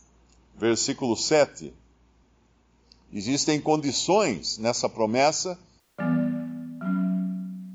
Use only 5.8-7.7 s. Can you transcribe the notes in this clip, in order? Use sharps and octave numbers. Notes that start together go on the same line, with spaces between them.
E3 G3 B3 D5
F#3 C#4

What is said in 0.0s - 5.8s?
versículo 7. Existem condições nessa promessa